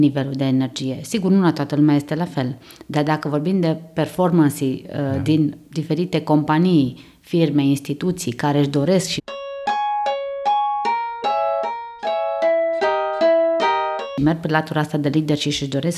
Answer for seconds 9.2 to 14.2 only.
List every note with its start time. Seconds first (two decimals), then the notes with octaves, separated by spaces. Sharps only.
9.28 C#5
9.67 G#5 C#6
10.06 C#5
10.45 G#5 C#6
10.85 A#4
11.24 C#5 E5 G#5
11.63 A#4
12.03 C#5 E5 G#5
12.42 E4
12.81 G4 A#4 D#5
13.21 E4
13.60 G4 A#4 D#5
13.99 C#5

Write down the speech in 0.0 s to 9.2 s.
nivelul de energie. Sigur, nu la toată lumea este la fel, dar dacă vorbim de performance uh, da. din diferite companii firme, instituții care își doresc și